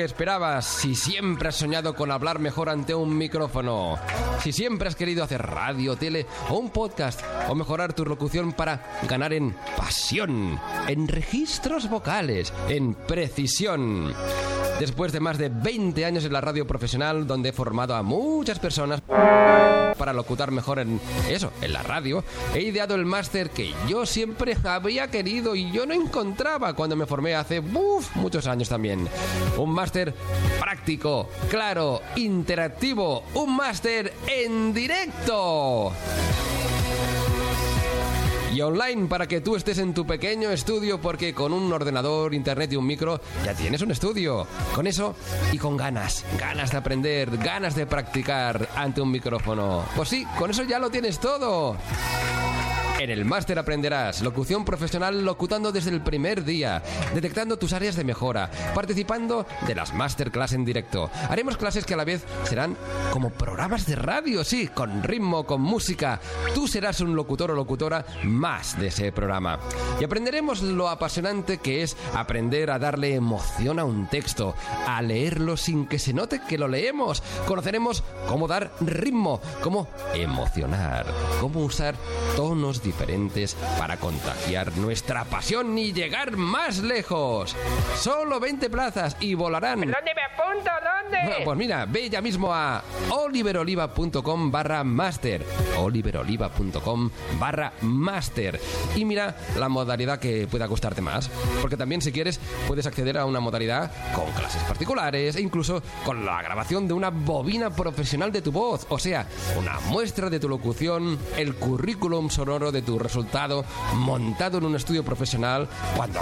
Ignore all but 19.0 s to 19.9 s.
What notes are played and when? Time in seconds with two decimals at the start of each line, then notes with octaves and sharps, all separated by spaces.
19.11 C3 F#3 G#3
19.47 D4